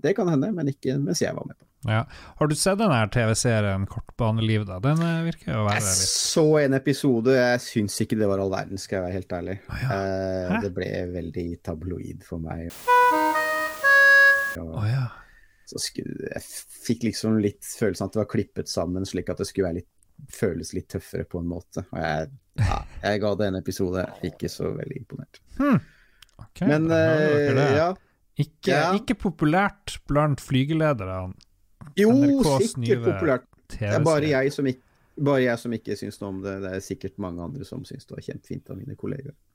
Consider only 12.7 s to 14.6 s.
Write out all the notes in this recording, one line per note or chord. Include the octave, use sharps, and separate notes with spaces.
B4
D#4
D#5
C#5